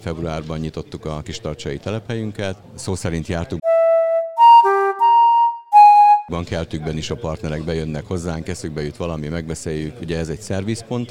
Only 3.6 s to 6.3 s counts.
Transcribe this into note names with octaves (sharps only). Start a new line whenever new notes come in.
E5
A#5
G4
A#5
G#5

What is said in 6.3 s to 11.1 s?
bankeltükben is a partnerek bejönnek hozzánk, eszükbe jut valami, megbeszéljük. Ugye ez egy szervizpont